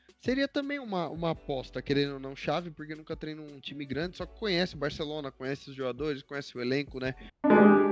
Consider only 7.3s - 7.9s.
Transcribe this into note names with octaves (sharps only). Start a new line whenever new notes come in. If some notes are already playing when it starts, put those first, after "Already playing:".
D4
G#3
G4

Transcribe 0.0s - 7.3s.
Seria também uma, uma aposta, querendo ou não, chave, porque nunca treina um time grande, só que conhece o Barcelona, conhece os jogadores, conhece o elenco, né?